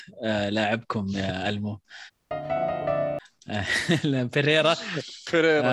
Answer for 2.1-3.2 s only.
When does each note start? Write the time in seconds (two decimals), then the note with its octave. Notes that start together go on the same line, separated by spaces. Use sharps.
2.31 D3 D#5 F5
2.50 E5 F#5
2.56 F3
2.68 D#5 F5
2.81 D3
2.87 D5 E5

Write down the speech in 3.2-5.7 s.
آه، فيريرا. فيريرا.